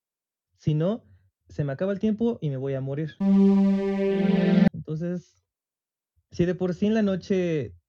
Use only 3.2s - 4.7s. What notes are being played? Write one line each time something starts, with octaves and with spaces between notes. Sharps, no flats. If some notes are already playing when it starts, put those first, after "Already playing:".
Already playing: G3
G3
F3 A3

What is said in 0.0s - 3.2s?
Si no, se me acaba el tiempo y me voy a morir.